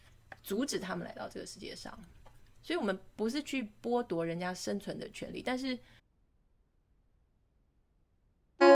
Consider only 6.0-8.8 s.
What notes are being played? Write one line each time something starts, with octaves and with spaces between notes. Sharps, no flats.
C#4 F4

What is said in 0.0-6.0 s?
阻止他们来到这个世界上。所以，我们不是去剥夺人家生存的权利，但是